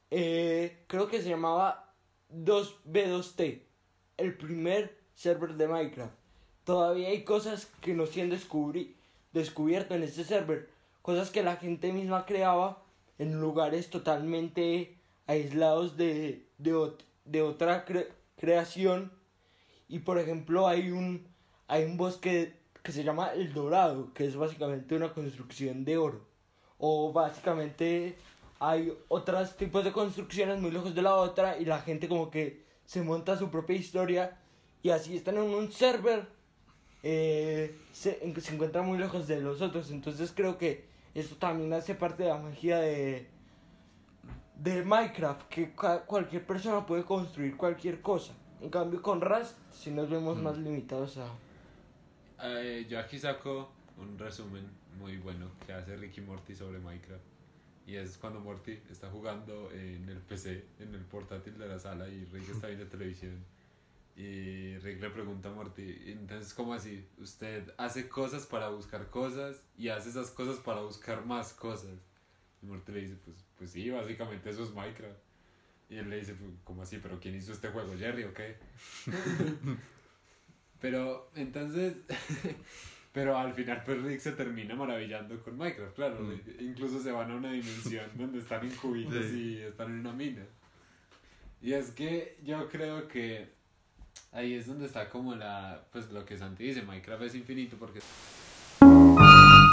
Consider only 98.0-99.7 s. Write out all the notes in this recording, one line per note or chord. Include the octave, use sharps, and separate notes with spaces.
E2 C#4
G#1 G2 D3 D#6 F6